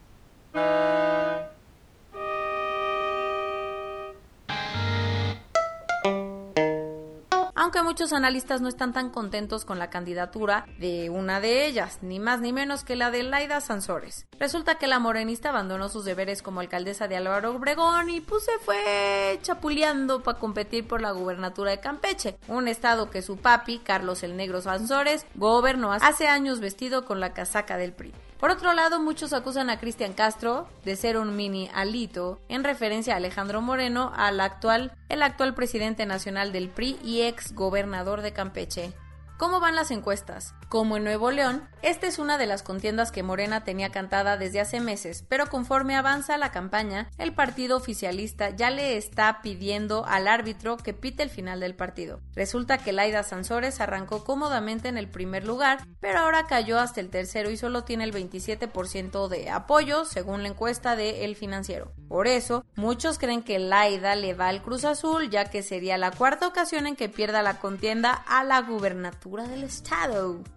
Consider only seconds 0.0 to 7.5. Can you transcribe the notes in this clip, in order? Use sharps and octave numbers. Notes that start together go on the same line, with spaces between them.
E3 D#4
G4 D#5
D3 G#3 C5 G5 G#5
G2 A#3 A#5 F6
E5
F5
G3
D#3
F#4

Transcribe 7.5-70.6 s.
Aunque muchos analistas no están tan contentos con la candidatura de una de ellas, ni más ni menos que la de Laida Sansores. Resulta que la morenista abandonó sus deberes como alcaldesa de Álvaro Obregón y pues se fue chapuleando para competir por la gubernatura de Campeche, un estado que su papi, Carlos el Negro Sansores, gobernó hace años vestido con la casaca del PRI. Por otro lado, muchos acusan a Cristian Castro de ser un mini alito en referencia a Alejandro Moreno, al actual, el actual presidente nacional del PRI y ex gobernador de Campeche. ¿Cómo van las encuestas? Como en Nuevo León, esta es una de las contiendas que Morena tenía cantada desde hace meses, pero conforme avanza la campaña, el partido oficialista ya le está pidiendo al árbitro que pite el final del partido. Resulta que Laida Sansores arrancó cómodamente en el primer lugar, pero ahora cayó hasta el tercero y solo tiene el 27% de apoyo, según la encuesta de El Financiero. Por eso, muchos creen que Laida le va al Cruz Azul, ya que sería la cuarta ocasión en que pierda la contienda a la gubernatura del estado.